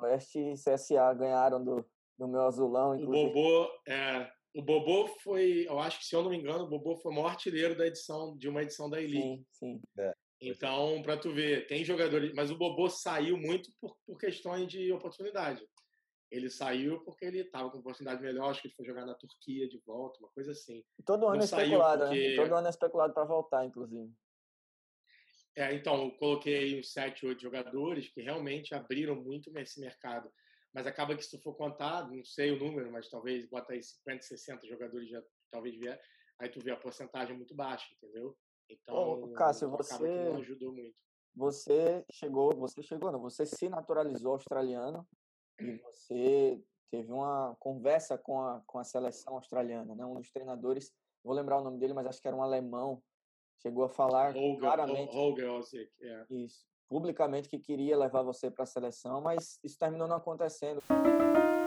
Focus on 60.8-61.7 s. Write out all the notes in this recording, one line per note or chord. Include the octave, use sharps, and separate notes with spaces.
C#4 D#4
D4 E4
D4 E4
D#4 F4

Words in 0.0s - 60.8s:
O Oeste e CSA ganharam do, do meu azulão. Inclusive. O Bobô, é, o Bobô foi, eu acho que se eu não me engano, o Bobô foi o maior artilheiro da edição de uma edição da E-League. Sim, sim. É. Então, para tu ver, tem jogadores, mas o Bobô saiu muito por, por questões de oportunidade. Ele saiu porque ele estava com oportunidade melhor, acho que ele foi jogar na Turquia de volta, uma coisa assim. todo ano não é especulado, né? porque... né? Todo ano é especulado para voltar, inclusive. É, então, eu coloquei uns sete, oito jogadores que realmente abriram muito esse mercado. mas acaba que se tu for contar, não sei o número, mas talvez bota aí 50, 60 jogadores já talvez vier, aí tu vê a porcentagem muito baixa, entendeu? Então, Ô, Cássio, você não ajudou muito. Você chegou, você chegou, não, você se naturalizou australiano e você teve uma conversa com a, com a seleção australiana, né? Um dos treinadores, vou lembrar o nome dele, mas acho que era um alemão, chegou a falar Holger, claramente Holger Osik, yeah. isso, publicamente que queria levar você para a seleção, mas isso terminou não acontecendo.